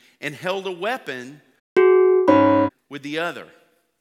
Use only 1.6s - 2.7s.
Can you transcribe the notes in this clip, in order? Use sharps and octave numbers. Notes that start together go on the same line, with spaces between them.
F#4 G#4
G#2 C#4 B5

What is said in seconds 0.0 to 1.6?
and held a weapon